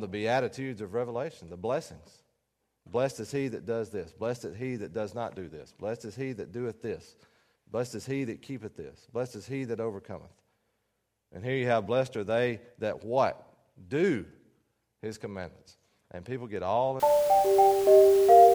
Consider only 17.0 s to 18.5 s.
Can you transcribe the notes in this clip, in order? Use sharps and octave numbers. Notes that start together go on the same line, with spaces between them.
D5 A5
G5
G4
G5
G4 D#5
A#4 F5